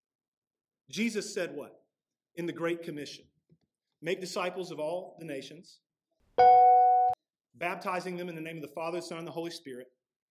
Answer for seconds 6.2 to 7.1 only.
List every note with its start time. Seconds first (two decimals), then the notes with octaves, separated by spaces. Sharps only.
6.38 B4 F#5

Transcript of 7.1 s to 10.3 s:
baptizing them in the name of the Father, the Son, and the Holy Spirit,